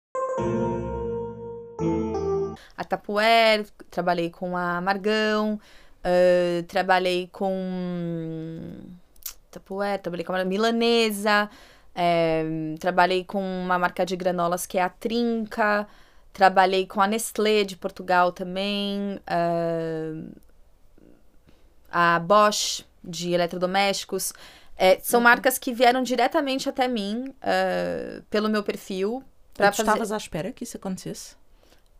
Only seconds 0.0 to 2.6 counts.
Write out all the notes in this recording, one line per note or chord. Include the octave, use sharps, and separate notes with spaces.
C5
C5
C2 A#2 F3 A3 A#4
E2 E3 A3 A4
G4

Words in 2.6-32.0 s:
a Tupperware, trabalhei com a Margão, ah, trabalhei com Tupperware, trabalhei com a Milanesa, é, trabalhei com uma marca de granolas que é a Trinca, trabalhei com a Nestlé de Portugal também, ah, a Bosch de eletrodomésticos. É, são marcas que vieram diretamente até mim ah, pelo meu perfil. Tu Pra fazer... estavas à espera que isso acontecesse?